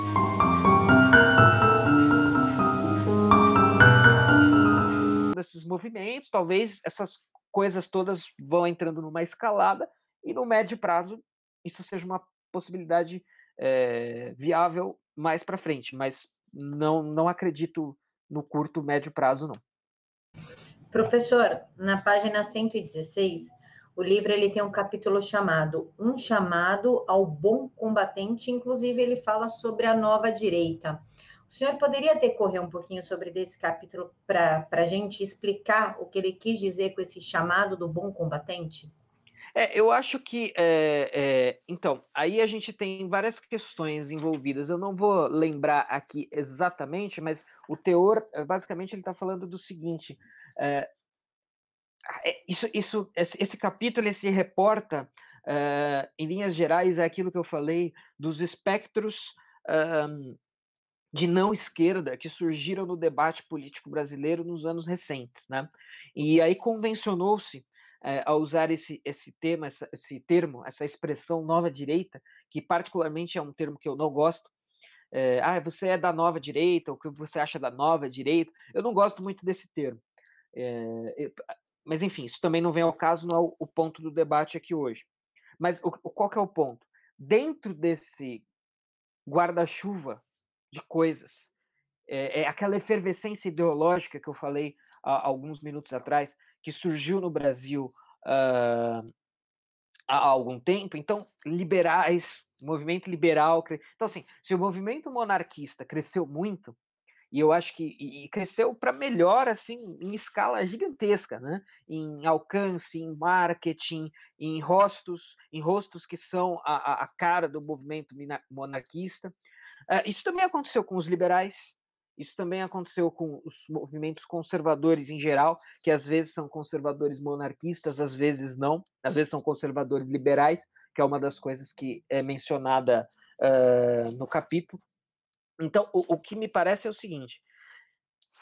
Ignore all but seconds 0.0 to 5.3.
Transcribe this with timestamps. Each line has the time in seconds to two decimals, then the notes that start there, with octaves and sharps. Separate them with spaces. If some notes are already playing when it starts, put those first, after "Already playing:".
Already playing: G#2 C#6
0.16 G3 C6
0.40 F2 D6
0.65 G3 C#6
0.89 C3 F6
1.13 A#3 F#6
1.38 A#2 E6
1.62 A3 E6
1.86 D3 F6
2.10 A#3 F6
2.26 F6
2.35 C3 E6
2.58 G3 D#6
2.83 G#2
3.07 G#3
3.31 F#2 D6
3.56 G3 E6
3.80 B2 F#6
4.04 A#3 F#6
4.28 G2 F6
4.52 G#3 E6
4.65 D#6
4.77 G2 E6
5.01 G#3